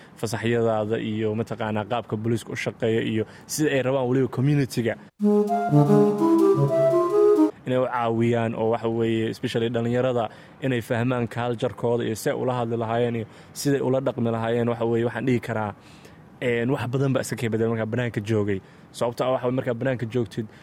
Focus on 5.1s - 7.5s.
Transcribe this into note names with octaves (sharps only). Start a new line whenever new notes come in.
G#3
F5
D3
G#3
E4
G4
C#3
E5
F4
G#4
D#4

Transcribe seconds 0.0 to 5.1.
fasaxyadaada iyo mataqaanaa qaabka booliiska u shaqeeya iyo sida ay rabaan weliba communitiga